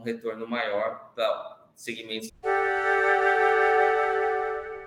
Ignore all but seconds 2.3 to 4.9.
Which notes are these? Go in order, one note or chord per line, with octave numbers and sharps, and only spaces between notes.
G4 A4 D5 F#5